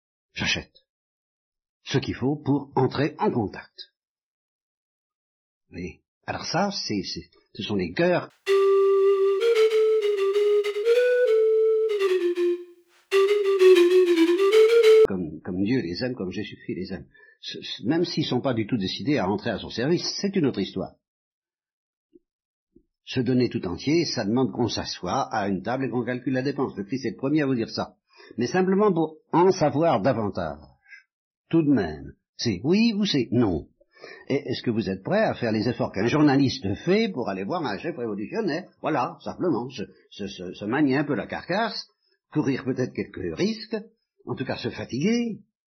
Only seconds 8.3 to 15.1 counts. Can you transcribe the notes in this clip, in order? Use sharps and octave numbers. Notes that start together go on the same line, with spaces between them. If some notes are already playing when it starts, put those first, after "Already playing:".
G4
A#4
A4
A4
G#4
G4
G#4
G#4
G#4
A#4
B4
A4
G#4
G4
F#4
F4
F4
G4
G#4
G4
F#4
F4
F#4
F4
E4
F4
G4
A4
A#4
A4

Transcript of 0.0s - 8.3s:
j'achète. Ce qu'il faut pour entrer en contact. Oui. Alors ça, c'est, ce sont les cœurs